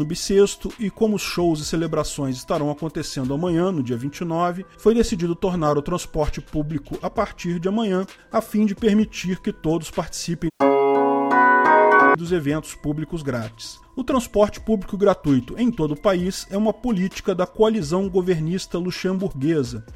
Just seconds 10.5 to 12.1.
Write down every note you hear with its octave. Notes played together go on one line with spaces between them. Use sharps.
C#3 G#4 C#5
B3
B3 F#4 B4
D#3 D#4 G#4
F#4
C#3 G#4